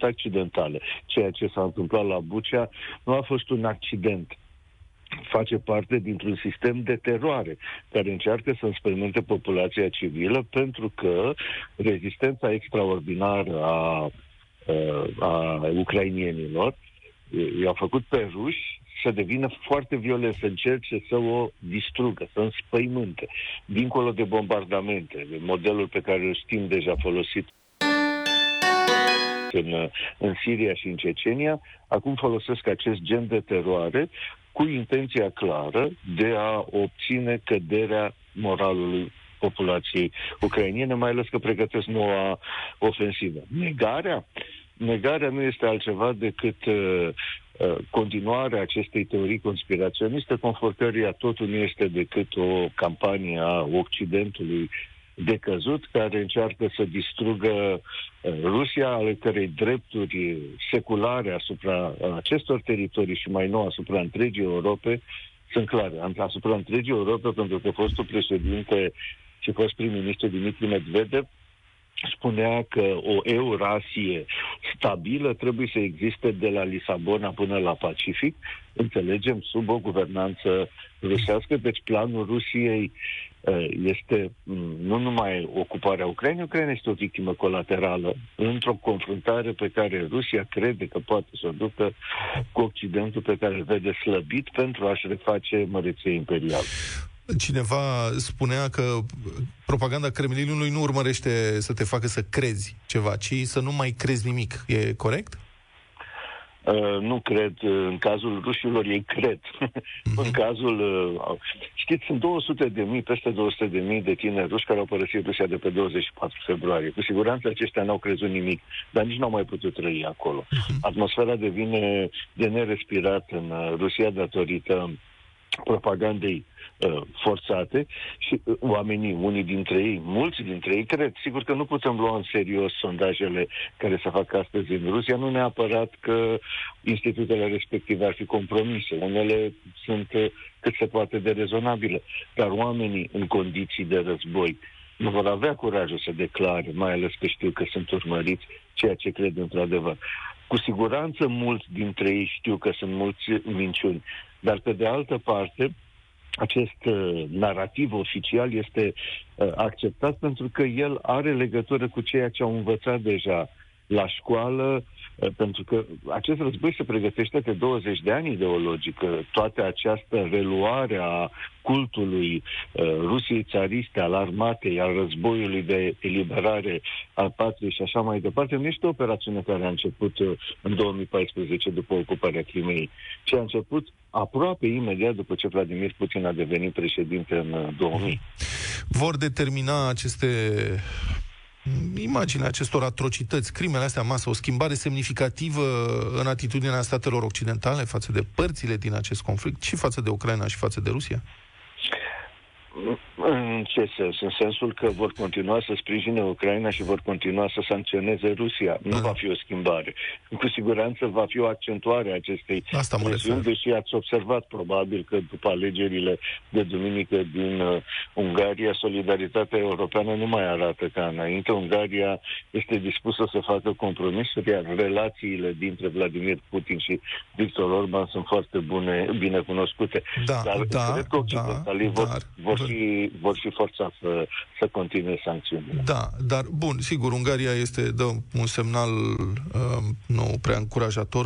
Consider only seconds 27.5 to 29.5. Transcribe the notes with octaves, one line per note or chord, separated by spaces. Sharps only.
D4
A5
F#4
B3
G#5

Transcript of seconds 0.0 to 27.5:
accidentale. Ceea ce s-a întâmplat la Bucea nu a fost un accident face parte dintr-un sistem de teroare care încearcă să înspăimânte populația civilă pentru că rezistența extraordinară a a ucrainienilor, i-au făcut pe ruși să devină foarte violent, să încerce să o distrugă, să înspăimânte, dincolo de bombardamente, de modelul pe care îl știm deja folosit